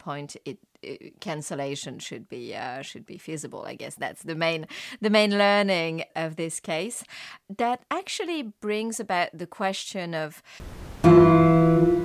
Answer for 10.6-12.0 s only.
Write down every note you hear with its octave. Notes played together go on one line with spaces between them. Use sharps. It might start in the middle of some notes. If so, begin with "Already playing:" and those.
E3 F4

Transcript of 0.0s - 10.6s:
point, it cancellation should be uh, should be feasible. I guess that's the main the main learning of this case. That actually brings about the question of